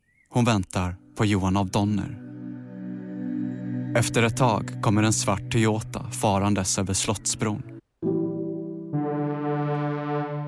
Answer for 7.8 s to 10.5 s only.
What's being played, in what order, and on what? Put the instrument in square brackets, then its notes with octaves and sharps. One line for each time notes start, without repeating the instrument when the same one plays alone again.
[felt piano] E3 G3
[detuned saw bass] D3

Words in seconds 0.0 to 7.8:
Hon väntar på Johan av Donner. Efter ett tag kommer en svart Toyota farandes över Slottsbron